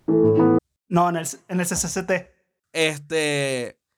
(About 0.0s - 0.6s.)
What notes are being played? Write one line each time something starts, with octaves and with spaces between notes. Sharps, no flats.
E3 A3
A2
E3 B3